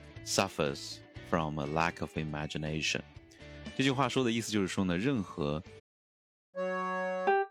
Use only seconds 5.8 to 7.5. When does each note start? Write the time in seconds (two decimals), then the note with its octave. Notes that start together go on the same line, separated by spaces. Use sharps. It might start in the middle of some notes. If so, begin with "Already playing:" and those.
6.56 F#3 C#5
7.27 G4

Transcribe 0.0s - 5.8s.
suffers from a lack of imagination。” 这句话说的意思就是说呢，任何